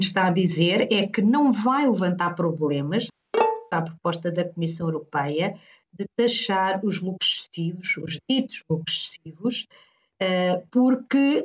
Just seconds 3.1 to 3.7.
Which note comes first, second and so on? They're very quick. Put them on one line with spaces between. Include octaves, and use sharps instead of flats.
A4 A#4 A5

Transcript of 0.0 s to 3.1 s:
está a dizer é que não vai levantar problemas